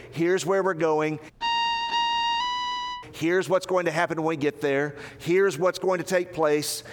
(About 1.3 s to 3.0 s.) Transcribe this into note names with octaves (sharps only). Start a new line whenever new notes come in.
A#5
A#5
B5